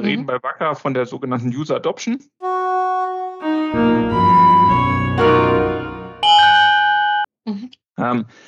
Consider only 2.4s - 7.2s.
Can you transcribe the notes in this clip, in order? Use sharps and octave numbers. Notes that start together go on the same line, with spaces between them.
F#4
D#4
B1 A#2 A#3
G2 F3 F#3 B5
B1 F#2 B2 C#5
D#4 F4 F#4 A#4 D5
G#5 F#7 G7
F#6 G6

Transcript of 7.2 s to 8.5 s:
Mhm. Ähm,